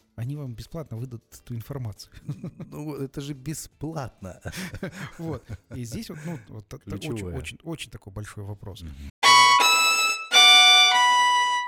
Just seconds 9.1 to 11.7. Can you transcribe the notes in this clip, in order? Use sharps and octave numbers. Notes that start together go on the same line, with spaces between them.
B5 C#6
E6
F#5 D6
B5